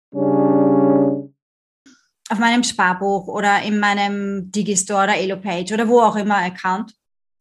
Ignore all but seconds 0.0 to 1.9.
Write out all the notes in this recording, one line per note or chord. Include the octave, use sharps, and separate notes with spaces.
C#3 G3 C#4 D4